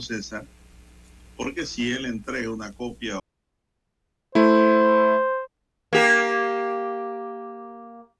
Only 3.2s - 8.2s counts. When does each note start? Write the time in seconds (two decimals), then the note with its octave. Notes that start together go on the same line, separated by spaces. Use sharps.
4.35 A3 E4 C5
5.93 A#3 G4